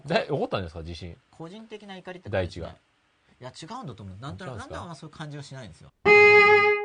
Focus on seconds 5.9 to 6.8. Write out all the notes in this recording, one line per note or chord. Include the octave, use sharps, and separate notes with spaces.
G#4